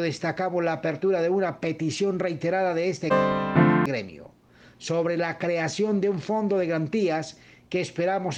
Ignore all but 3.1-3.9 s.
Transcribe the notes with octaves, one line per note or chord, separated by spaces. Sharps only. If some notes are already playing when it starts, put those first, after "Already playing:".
Already playing: D3 G3 C4 C5 D5 D#5
D3 F3 A3 C4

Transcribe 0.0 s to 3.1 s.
destacamos la apertura de una petición reiterada de este